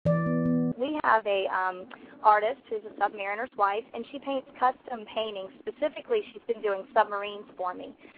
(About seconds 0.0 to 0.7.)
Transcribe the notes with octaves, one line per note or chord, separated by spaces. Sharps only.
E3 D5
B3
B3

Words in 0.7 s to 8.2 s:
we have a um, artist who's a submariner's wife, and she paints custom paintings. Specifically, she's been doing submarines for me.